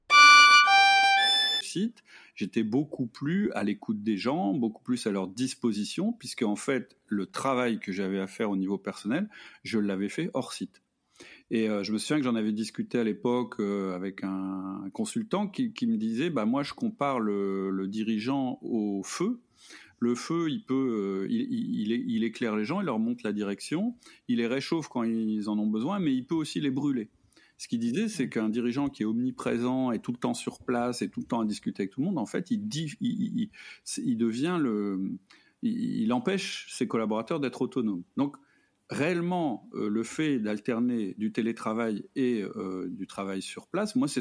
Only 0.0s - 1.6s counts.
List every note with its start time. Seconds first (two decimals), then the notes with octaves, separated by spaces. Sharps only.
0.11 D6 F#6
0.66 G5
1.19 A6